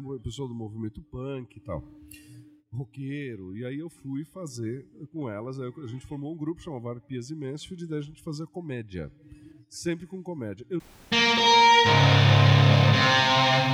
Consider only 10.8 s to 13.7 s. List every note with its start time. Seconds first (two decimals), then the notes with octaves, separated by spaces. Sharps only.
11.12 A#3
11.38 A#4
11.85 C#2 G#2
12.93 C3